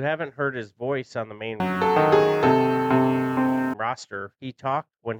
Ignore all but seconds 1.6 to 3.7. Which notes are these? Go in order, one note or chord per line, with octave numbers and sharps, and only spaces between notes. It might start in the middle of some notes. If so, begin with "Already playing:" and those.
Already playing: F#2 F#3
A4
D#3
G#4
C3 A4
C3
C4